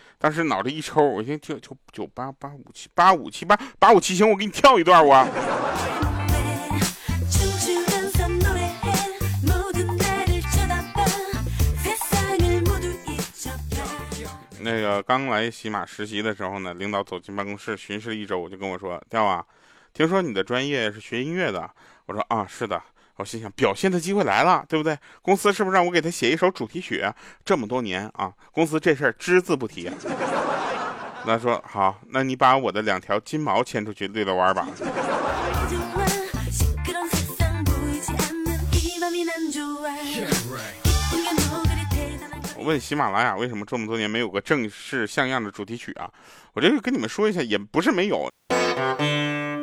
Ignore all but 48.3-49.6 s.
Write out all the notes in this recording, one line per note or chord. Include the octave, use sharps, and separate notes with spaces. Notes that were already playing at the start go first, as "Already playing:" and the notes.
F2 B3
C3
D3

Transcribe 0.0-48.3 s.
当时脑袋一抽，我先听九九八八五七八五七八八五七行，我给你跳一段我。那个刚来喜马实习的时候呢，领导走进办公室巡视了一周，我就跟我说：“调啊，听说你的专业是学音乐的。”我说：“啊，是的。”我心想，表现的机会来了，对不对？公司是不是让我给他写一首主题曲？这么多年啊，公司这事儿只字不提。那说好，那你把我的两条金毛牵出去遛遛弯吧。问喜马拉雅为什么这么多年没有个正式像样的主题曲啊？我这个跟你们说一下，也不是没有。